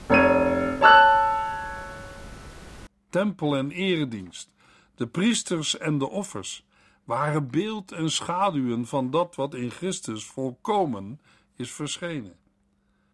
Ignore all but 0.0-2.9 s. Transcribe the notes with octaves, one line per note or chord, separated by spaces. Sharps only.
F1 C#5 D#7
C#5 A5 E6 F#6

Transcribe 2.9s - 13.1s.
tempel en eredienst, de priesters en de offers waren beeld en schaduwen van dat wat in Christus volkomen is verschenen.